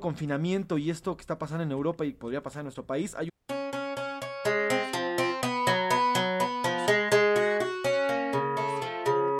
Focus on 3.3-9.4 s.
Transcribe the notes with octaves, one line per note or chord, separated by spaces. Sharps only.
C#4
C#4
C#4
C#4
G#3
C4
F3
C4
B3
F#3
B3
F#3
B3
F3
G#3
G#3
F#4
F#4
C#4
A#3
C#3
A3
F3
C#3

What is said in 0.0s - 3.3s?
confinamiento y esto que está pasando en Europa y podría pasar en nuestro país, hay